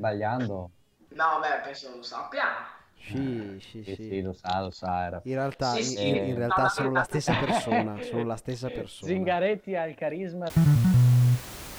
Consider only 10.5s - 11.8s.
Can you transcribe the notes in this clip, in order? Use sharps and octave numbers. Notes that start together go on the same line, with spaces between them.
E3
D3
A#2
F#3
B2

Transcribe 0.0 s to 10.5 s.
sbagliando. No, beh, penso lo sappia. Sì, sì, Eh, Sì, sì. sì, lo sa, lo sa. Era... In realtà, Sì, in, sì. in- in realtà sono la stessa persona, sono la stessa persona. Zingaretti ha il carisma